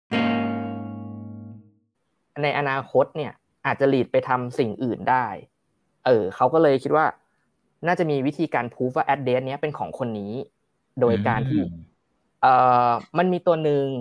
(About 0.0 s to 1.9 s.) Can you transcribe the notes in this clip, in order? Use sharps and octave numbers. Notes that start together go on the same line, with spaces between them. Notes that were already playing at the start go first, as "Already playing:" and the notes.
G#2 A#3 C#4